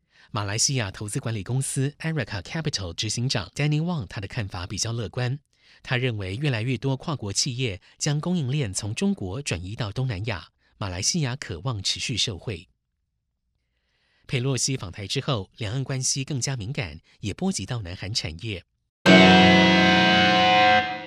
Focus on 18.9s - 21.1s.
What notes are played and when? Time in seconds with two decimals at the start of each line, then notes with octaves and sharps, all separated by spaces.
19.06 F#2 E3 E4 B4 C5 F#5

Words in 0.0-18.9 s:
马来西亚投资管理公司 Erica Capital 执行长 Danny Wang 他的看法比较乐观，他认为越来越多跨国企业将供应链从中国转移到东南亚，马来西亚渴望持续受惠。佩洛西访台之后，两岸关系更加敏感，也波及到南韩产业。